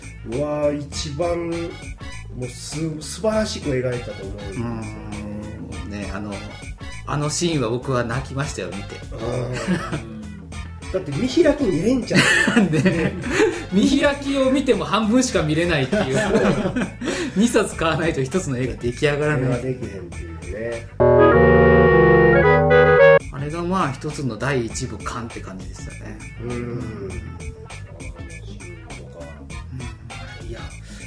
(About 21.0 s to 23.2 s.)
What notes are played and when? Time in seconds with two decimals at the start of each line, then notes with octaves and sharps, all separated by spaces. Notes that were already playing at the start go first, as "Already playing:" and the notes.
Already playing: E2 B2
21.17 E4 G#4
21.30 D#2 C#3 E3 F#4 A#4
21.87 C#2 C#3 E3
22.34 C#5
22.42 E2 D#3 G#4 B4
22.70 G#4 B4
22.84 G#4 B4
22.97 D#3 A#4 C#5